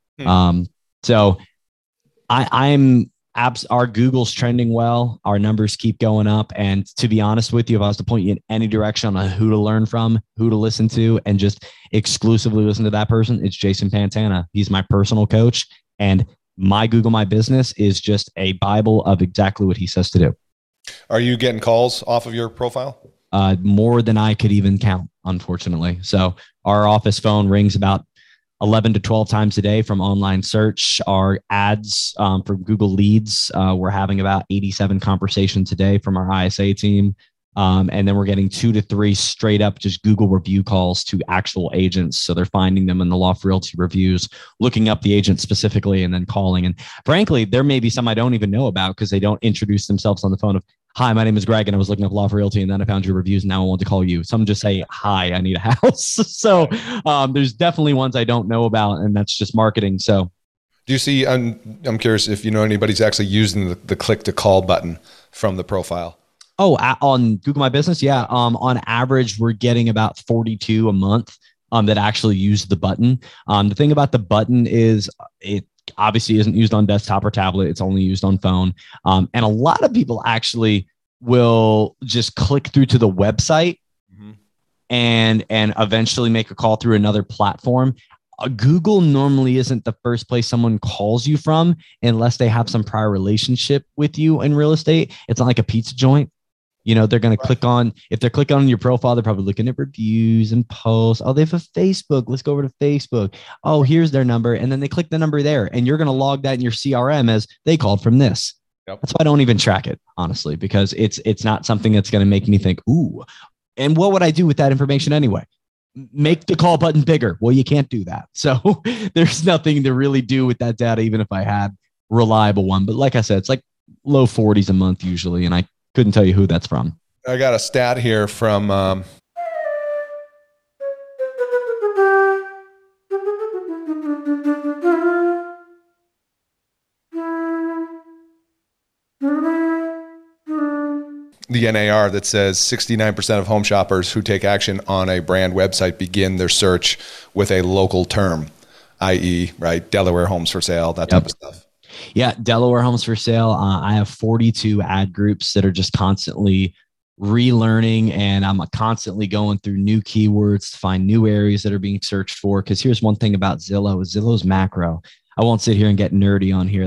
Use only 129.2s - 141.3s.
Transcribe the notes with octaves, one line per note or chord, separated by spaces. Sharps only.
F5
E5
D#5
D5
C#5
C5
B4
B4
A#4
G#4
G4
G4
G#4
A4
F#4
E4
D#4
D#4
D4
D4
D4
D4
F4
E4
F4
E4
C#4
D4
D#4
E4
D#4
D4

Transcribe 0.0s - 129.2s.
Hmm. Um, so I, I'm apps our google's trending well. Our numbers keep going up. And to be honest with you if i was to point you in any direction on who to learn from who to listen to and just exclusively listen to that person it's jason pantana. He's my personal coach. And my google my business is just a bible of exactly what he says to do. Are you getting calls off of your profile? Uh, more than i could even count unfortunately. So our office phone rings about 11 to 12 times a day from online search. Our ads um, for Google Leads, uh, we're having about 87 conversations a day from our ISA team. Um, and then we're getting two to three straight up just Google review calls to actual agents. So they're finding them in the Loft Realty reviews, looking up the agent specifically, and then calling. And frankly, there may be some I don't even know about because they don't introduce themselves on the phone of, hi, my name is Greg, and I was looking up Loft Realty, and then I found your reviews. And now I want to call you. Some just say, hi, I need a house. so um, there's definitely ones I don't know about, and that's just marketing. So do you see? I'm I'm curious if you know anybody's actually using the, the click to call button from the profile. Oh, on Google My Business, yeah. Um, on average, we're getting about 42 a month um, that actually use the button. Um, the thing about the button is it obviously isn't used on desktop or tablet. It's only used on phone. Um, and a lot of people actually will just click through to the website mm-hmm. and and eventually make a call through another platform. Uh, Google normally isn't the first place someone calls you from unless they have some prior relationship with you in real estate. It's not like a pizza joint. You know, they're going right. to click on, if they're clicking on your profile, they're probably looking at reviews and posts. Oh, they have a Facebook. Let's go over to Facebook. Oh, here's their number. And then they click the number there. And you're going to log that in your CRM as they called from this. Yep. That's why I don't even track it, honestly, because it's it's not something that's going to make me think, ooh, and what would I do with that information anyway? Make the call button bigger. Well, you can't do that. So there's nothing to really do with that data, even if I had reliable one. But like I said, it's like low 40s a month usually. And I couldn't tell you who that's from. I got a stat here from um,